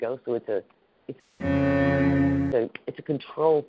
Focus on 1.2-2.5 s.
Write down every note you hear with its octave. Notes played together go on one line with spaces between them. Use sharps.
F2 C#3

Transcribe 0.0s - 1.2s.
go. So it's a it's